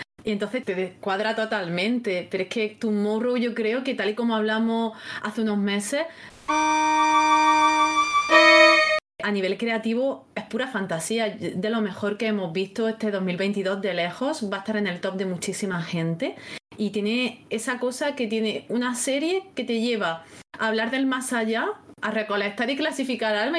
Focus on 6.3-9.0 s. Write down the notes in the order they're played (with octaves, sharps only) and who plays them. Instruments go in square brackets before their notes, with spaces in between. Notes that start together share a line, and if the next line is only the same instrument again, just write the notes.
[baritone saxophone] D#4 [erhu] D6
[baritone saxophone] E4 [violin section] D#5 C#7